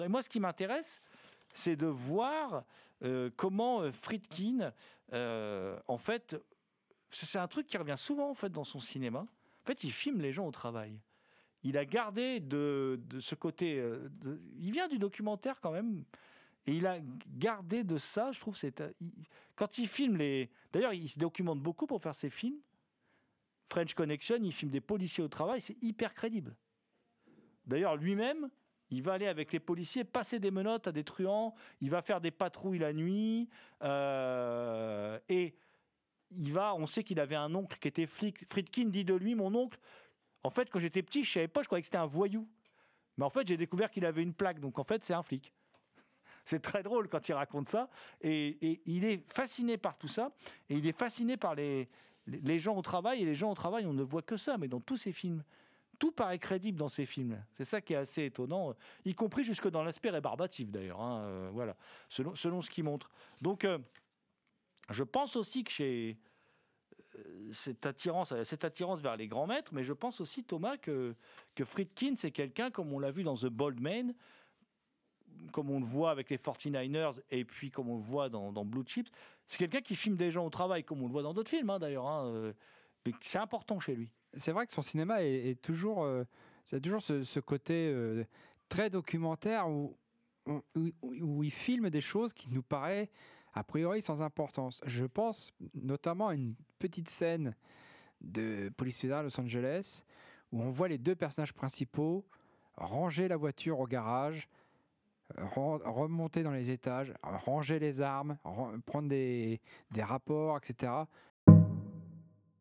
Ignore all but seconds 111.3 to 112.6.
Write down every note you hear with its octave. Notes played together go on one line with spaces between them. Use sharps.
G#2 E3 G#3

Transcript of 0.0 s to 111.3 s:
Et moi, ce qui m'intéresse, c'est de voir euh, comment Friedkin, en fait, c'est un truc qui revient souvent en fait dans son cinéma. En fait, il filme les gens au travail. Il a gardé de, ce côté. euh, il vient du documentaire quand même. Et il a gardé de ça, je trouve, euh, quand il filme les. D'ailleurs, il se documente beaucoup pour faire ses films. French Connection, il filme des policiers au travail, c'est hyper crédible. D'ailleurs, lui-même, il va aller avec les policiers passer des menottes à des truands. Il va faire des patrouilles la nuit. euh, et il va. On sait qu'il avait un oncle qui était flic. Friedkin dit de lui, mon oncle. En fait, quand j'étais petit, je savais pas. Je croyais que c'était un voyou. Mais en fait, j'ai découvert qu'il avait une plaque. Donc en fait, c'est un flic. C'est très drôle quand il raconte ça. Et, il est fasciné par tout ça. Et il est fasciné par les, les- gens au travail. Et les gens au travail, on ne voit que ça. Mais dans tous ces films, tout paraît crédible dans ces films. C'est ça qui est assez étonnant, y compris jusque dans l'aspect rébarbatif d'ailleurs. hein, euh, voilà, selon, selon ce qu'il montre. Donc, euh, je pense aussi que chez euh, cette attirance, cette attirance vers les grands maîtres, mais je pense aussi, Thomas, que, que Friedkin, c'est quelqu'un, comme on l'a vu dans The Bold Man, comme on le voit avec les 49ers et puis comme on le voit dans, dans Blue Chips, c'est quelqu'un qui filme des gens au travail, comme on le voit dans d'autres films hein, d'ailleurs. hein, euh, mais c'est important chez lui. C'est vrai que son cinéma est, toujours, euh, c'est toujours ce, côté euh, très documentaire où, où- où il filme des choses qui nous paraissent a priori sans importance. Je pense notamment à une petite scène de Police Fédérale Los Angeles où on voit les deux personnages principaux ranger la voiture au garage, remonter dans les étages, ranger les armes, ren- prendre des, des rapports, etc.